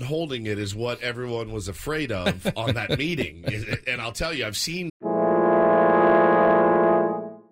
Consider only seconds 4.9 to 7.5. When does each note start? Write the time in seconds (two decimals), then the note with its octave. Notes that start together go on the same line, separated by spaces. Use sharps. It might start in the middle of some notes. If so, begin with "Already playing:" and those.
5.04 A#2 F3 G#3 A3 E4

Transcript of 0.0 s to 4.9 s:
holding it is what everyone was afraid of on that meeting. And I'll tell you, I've seen